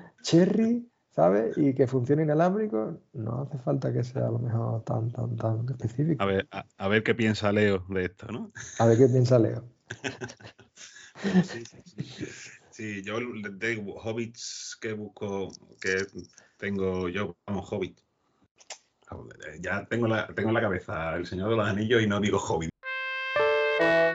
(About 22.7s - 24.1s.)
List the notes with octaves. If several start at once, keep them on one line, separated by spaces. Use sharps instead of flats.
C5
A4 D5
E3 F#4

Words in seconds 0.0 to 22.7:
cherry, ¿sabes? Y que funcione inalámbrico, no hace falta que sea a lo mejor tan, tan, tan específico. A ver, a, ver qué piensa Leo de esto, ¿no? A ver qué piensa Leo. sí, sí, sí. yo de hobbits que busco, que tengo yo como hobbit. Ya tengo la, tengo la cabeza el Señor de los Anillos y no digo hobbit,